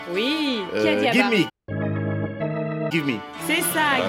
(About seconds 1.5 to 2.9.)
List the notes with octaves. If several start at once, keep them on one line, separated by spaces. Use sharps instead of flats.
G#2 D#3 G#3 C#4 E4 C#5
D#5
C#5
D#3 A3 D#4 E5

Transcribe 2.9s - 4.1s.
give me. C'est ça,